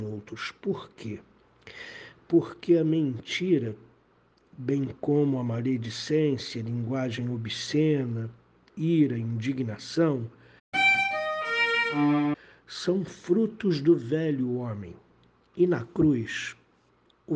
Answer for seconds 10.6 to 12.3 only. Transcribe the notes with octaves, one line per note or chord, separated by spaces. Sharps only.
G5
D#5
A#4
D3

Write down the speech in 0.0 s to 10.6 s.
outros. Por quê? Porque a mentira, bem como a maledicência, linguagem obscena, ira, indignação,